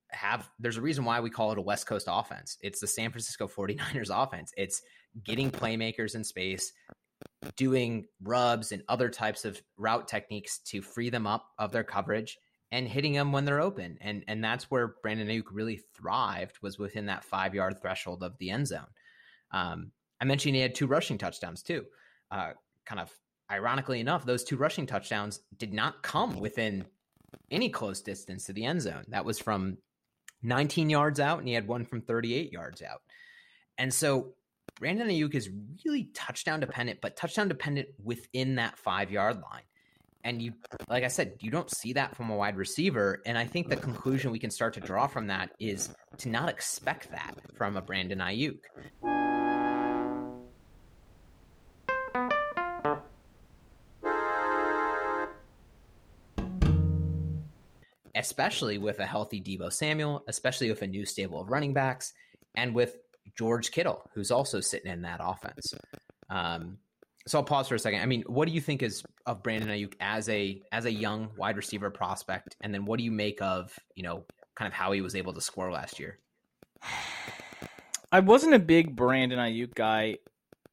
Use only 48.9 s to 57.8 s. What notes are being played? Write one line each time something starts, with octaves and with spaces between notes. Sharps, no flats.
B2 D4 F4 G#5
C5
B3
D5
F4
D3
D#4 F4 G#4 A4 C5
F#3
F2 D#3